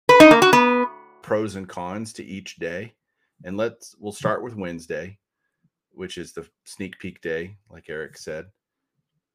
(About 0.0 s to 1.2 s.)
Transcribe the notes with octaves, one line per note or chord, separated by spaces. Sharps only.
B4
D#4
A#3
F#4
B3